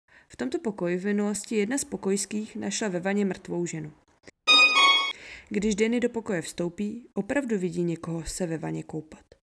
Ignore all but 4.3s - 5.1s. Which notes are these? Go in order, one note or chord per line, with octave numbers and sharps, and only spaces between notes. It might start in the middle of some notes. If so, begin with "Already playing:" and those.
D#6
C#6